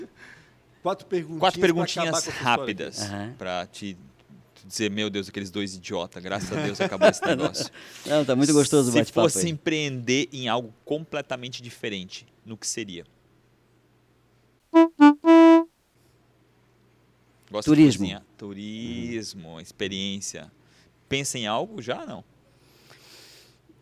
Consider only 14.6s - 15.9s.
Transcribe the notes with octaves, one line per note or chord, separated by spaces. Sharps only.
E4
D4
E4